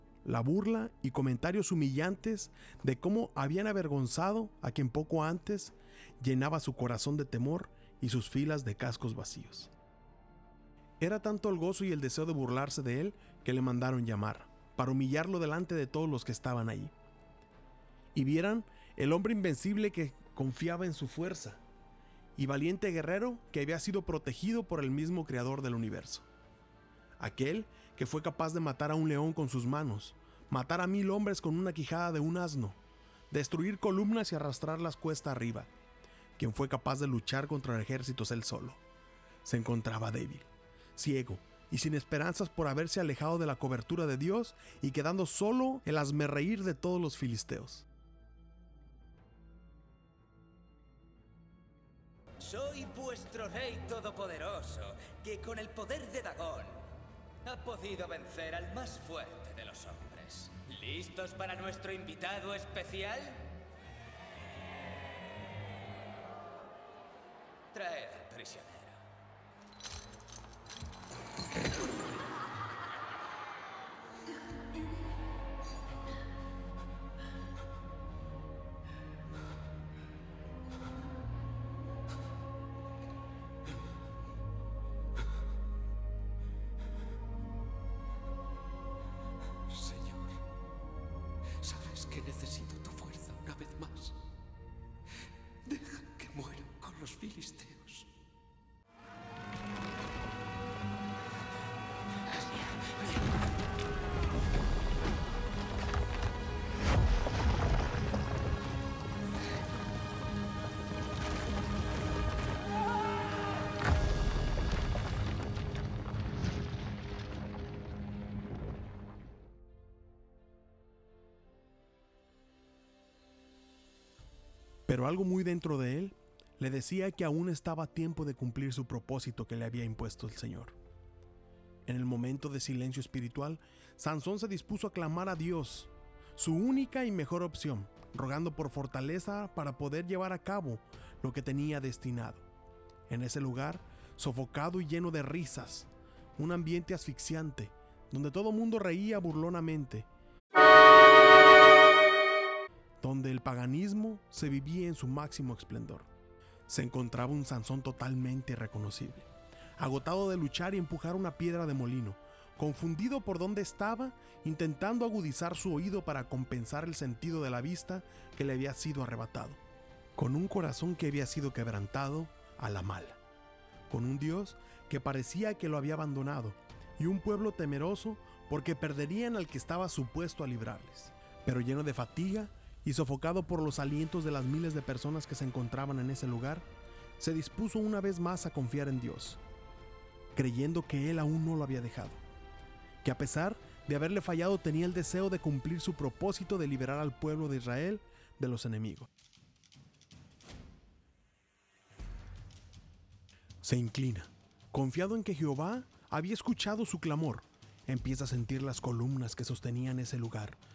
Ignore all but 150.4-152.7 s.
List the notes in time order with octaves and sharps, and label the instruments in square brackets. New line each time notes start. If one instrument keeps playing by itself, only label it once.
[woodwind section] D3 D#4 F#4 [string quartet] G4 D#5 C#6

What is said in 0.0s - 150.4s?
la burla y comentarios humillantes de cómo habían avergonzado a quien poco antes llenaba su corazón de temor y sus filas de cascos vacíos. Era tanto el gozo y el deseo de burlarse de él que le mandaron llamar, para humillarlo delante de todos los que estaban ahí. Y vieran el hombre invencible que confiaba en su fuerza, y valiente guerrero que había sido protegido por el mismo creador del universo. Aquel que fue capaz de matar a un león con sus manos, matar a mil hombres con una quijada de un asno, destruir columnas y arrastrarlas cuesta arriba, quien fue capaz de luchar contra ejércitos él solo. Se encontraba débil, ciego y sin esperanzas por haberse alejado de la cobertura de Dios y quedando solo el asmerreír de todos los filisteos. Soy vuestro rey todopoderoso, que con el poder de Dagón ha podido vencer al más fuerte de los hombres. ¿Listos para nuestro invitado especial? Traed al prisionero. Necesito tu fuerza una vez más. Deja que muera con los filisteos. Algo muy dentro de él le decía que aún estaba tiempo de cumplir su propósito que le había impuesto el Señor. En el momento de silencio espiritual, Sansón se dispuso a clamar a Dios, su única y mejor opción, rogando por fortaleza para poder llevar a cabo lo que tenía destinado. En ese lugar, sofocado y lleno de risas, un ambiente asfixiante, donde todo mundo reía burlonamente,